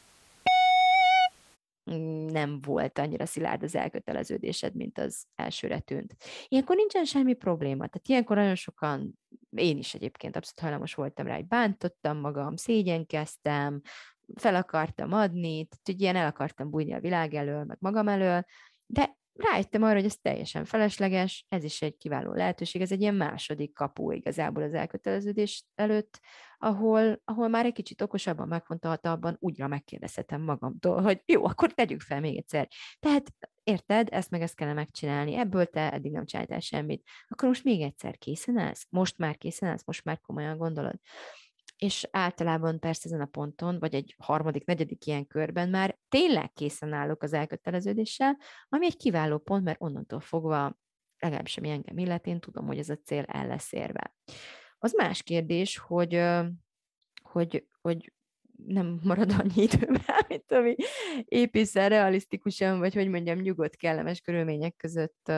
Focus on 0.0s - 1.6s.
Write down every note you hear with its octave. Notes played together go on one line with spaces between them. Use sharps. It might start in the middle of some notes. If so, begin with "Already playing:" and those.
F#5